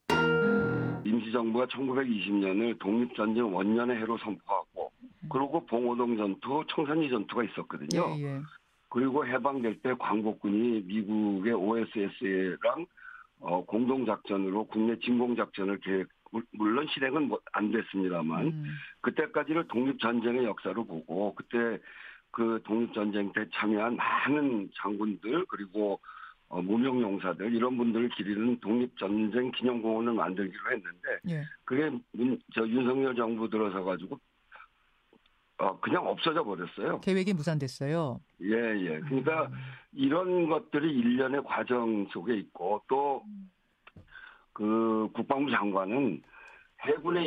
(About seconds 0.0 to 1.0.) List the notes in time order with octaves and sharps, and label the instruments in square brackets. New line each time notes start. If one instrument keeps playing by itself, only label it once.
[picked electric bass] E2 [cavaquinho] A#4
[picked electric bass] G#3 B3
E2 G2 B2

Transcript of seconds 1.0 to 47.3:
임시정부가 1920년을 독립전쟁 원년의 해로 선포하고 음. 그리고 봉오동 전투, 청산리 전투가 있었거든요. 예, 예. 그리고 해방될 때 광복군이 미국의 OSS랑 어, 공동작전으로 국내 진공작전을 계획, 물론 실행은 뭐안 됐습니다만, 음. 그때까지를 독립전쟁의 역사로 보고, 그때 그 독립전쟁 때 참여한 많은 장군들, 그리고 어, 무명용사들, 이런 분들을 기리는 독립전쟁 기념공원을 만들기로 했는데, 예. 그게 문, 저 윤석열 정부 들어서 가지고 어, 그냥 없어져 버렸어요. 계획이 무산됐어요. 예, 예. 그러니까 음. 이런 것들이 일련의 과정 속에 있고 또그 국방부 장관은 해군에